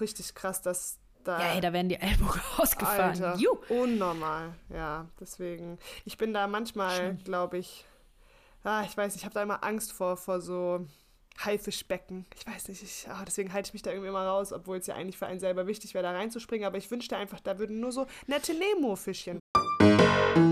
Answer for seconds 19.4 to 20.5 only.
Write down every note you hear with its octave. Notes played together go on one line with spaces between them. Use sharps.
D6
G#2
F#1
E3